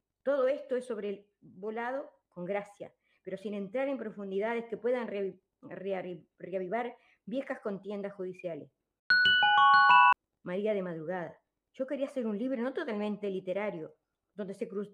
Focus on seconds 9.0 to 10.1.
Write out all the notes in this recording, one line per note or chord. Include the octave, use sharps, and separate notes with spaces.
F#6
F#6 F#7
G#5
C#6
F#6
B5 E7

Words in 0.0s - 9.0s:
Todo esto es sobrevolado con gracia, pero sin entrar en profundidades que puedan reavivar viejas contiendas judiciales.